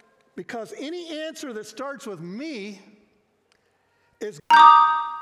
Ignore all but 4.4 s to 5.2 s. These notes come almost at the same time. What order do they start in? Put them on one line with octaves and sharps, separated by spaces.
A#5 G6 D6 D#6